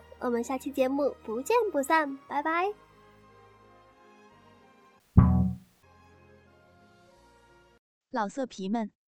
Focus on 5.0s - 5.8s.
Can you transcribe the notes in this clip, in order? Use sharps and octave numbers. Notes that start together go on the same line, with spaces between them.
E2 B2 F#3